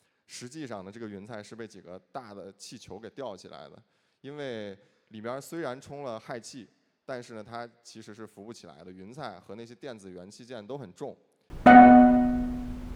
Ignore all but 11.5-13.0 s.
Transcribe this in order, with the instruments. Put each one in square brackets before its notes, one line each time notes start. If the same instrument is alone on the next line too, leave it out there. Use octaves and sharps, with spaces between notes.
[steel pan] B3 D#5 F#5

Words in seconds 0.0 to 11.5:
实际上呢，这个云彩是被几个大的气球给吊起来的，因为里边虽然充了氦气。但是呢，它其实是浮不起来的。云彩和那些电子元器件都很重。